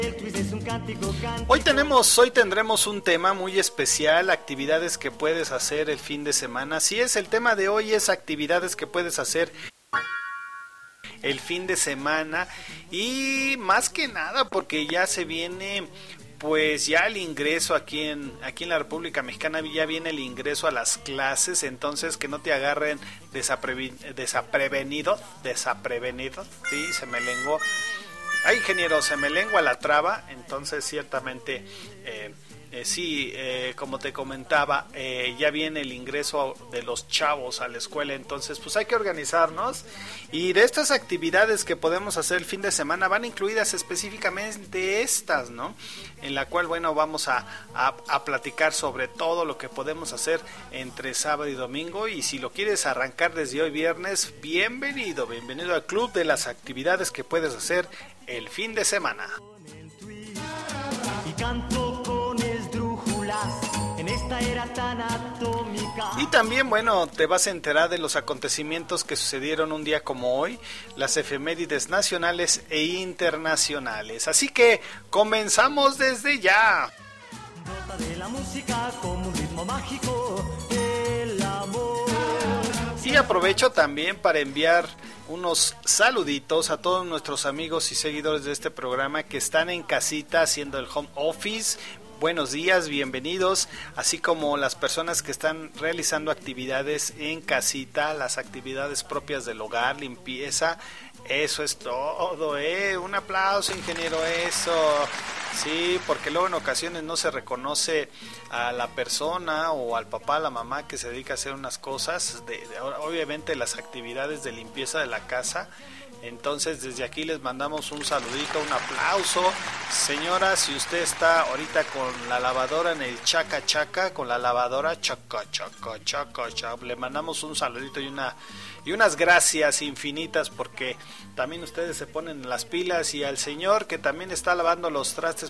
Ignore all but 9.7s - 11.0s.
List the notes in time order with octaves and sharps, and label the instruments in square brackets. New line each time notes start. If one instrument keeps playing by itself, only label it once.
[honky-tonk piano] C#6 F6 F#6 G#6 A#6 D7